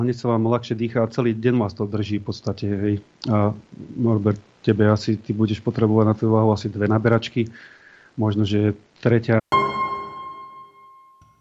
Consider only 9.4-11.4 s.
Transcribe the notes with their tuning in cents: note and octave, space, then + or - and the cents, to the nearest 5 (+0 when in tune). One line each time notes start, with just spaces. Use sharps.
C6 +30